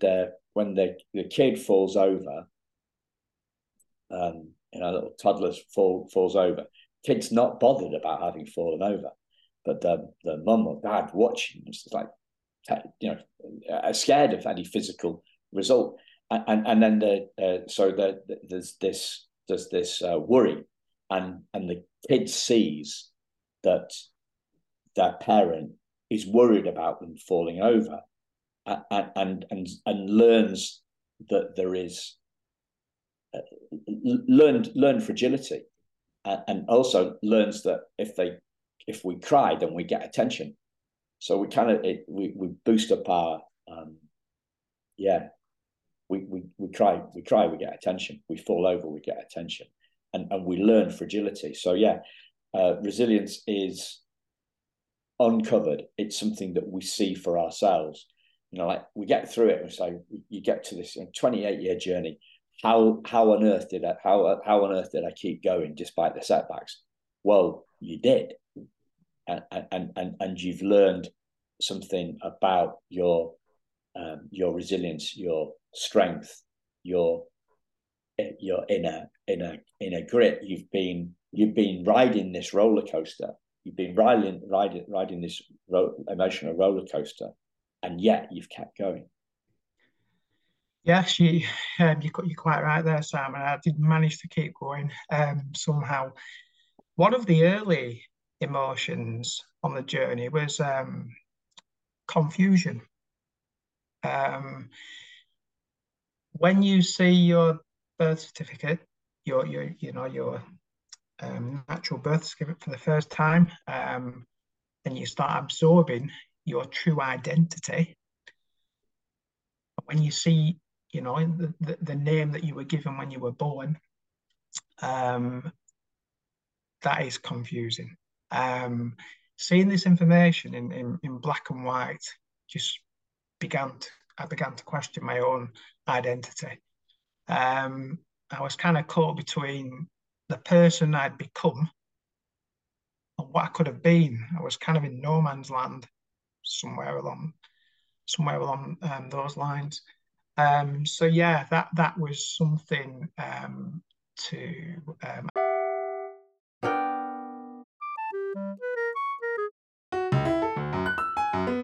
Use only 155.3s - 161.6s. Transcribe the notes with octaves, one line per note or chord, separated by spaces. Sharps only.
G4 E5 F#5
B3 D4 A#4 G5
D6
A5
G4
G3
B4
A#4
C#6
A#4
G#4
F#4
C#2
E4
A4
D2
F#2
F#6
E6
G#5
F#2
B3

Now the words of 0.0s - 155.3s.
the when the, the kid falls over, um, you know, little toddler fall, falls over, kid's not bothered about having fallen over, but the the mum or dad watching is like, you know, are scared of any physical result, and and, and then the uh, so the, the, there's this there's this uh, worry, and and the kid sees that their parent is worried about them falling over and and and, and learns that there is uh, learned learned fragility and, also learns that if they if we cry then we get attention. So we kind of we, we boost up our um, yeah we, we we cry we cry we get attention. We fall over we get attention. And and we learn fragility. So yeah uh, resilience is uncovered. It's something that we see for ourselves. You know, like we get through it and so you get to this 28 year journey. How how on earth did I how how on earth did I keep going despite the setbacks? Well, you did, and and and and you've learned something about your um, your resilience, your strength, your your inner inner inner grit. You've been you've been riding this roller coaster. You've been riding riding riding this ro- emotional roller coaster and yet you've kept going. Yes, you, um, you, you're quite right there, Simon. I did manage to keep going um, somehow. One of the early emotions on the journey was um, confusion. Um, when you see your birth certificate, your your you know your um, natural birth certificate for the first time, um, and you start absorbing your true identity. When you see, you know, the, the, name that you were given when you were born, um, that is confusing. Um, seeing this information in, in, in black and white just began to, I began to question my own identity. Um, I was kind of caught between the person I'd become and what I could have been. I was kind of in no man's land somewhere along somewhere along um, those lines. Um, so yeah, that that was something um, to um,